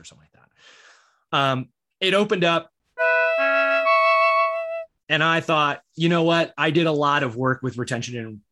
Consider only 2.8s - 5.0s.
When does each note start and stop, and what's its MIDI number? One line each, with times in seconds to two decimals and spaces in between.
2.99 3.27 71
2.99 4.82 76
3.39 3.77 61
3.86 4.55 85